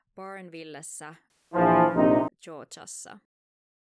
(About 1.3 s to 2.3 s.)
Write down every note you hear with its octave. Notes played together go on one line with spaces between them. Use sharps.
A#1 E3 F3
A#1 C3 D#4